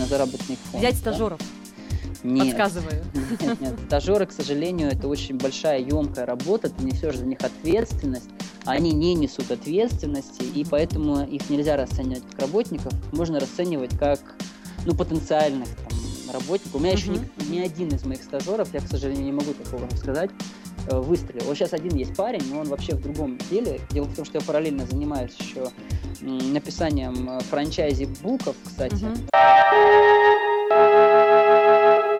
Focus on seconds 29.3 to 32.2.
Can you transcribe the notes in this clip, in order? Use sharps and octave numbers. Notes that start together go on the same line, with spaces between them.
D5 E5 G5 A#5
G#4 A#5
G#4 E5